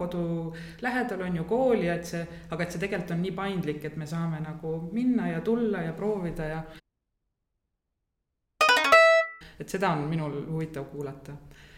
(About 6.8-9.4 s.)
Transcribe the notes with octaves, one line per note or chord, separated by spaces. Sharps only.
D#5
B4
D#4
C#4
E5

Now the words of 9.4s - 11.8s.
et seda on minul huvitav kuulata